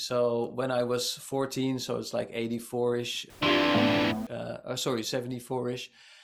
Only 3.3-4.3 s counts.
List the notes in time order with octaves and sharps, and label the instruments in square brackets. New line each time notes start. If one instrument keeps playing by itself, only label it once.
[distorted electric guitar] F2 E3 [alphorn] D4 [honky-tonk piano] F4 G4 C6
[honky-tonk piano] A2 B3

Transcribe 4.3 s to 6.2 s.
uh, or sorry, 74-ish.